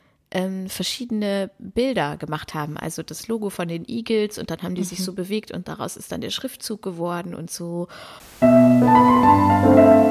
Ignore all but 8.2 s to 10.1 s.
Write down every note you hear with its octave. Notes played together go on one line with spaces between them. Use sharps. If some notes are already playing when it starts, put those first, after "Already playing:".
B2 E5
B3
A5
B5
C6
B5
G2 A5
F5
D3 A3 C4
F5
E5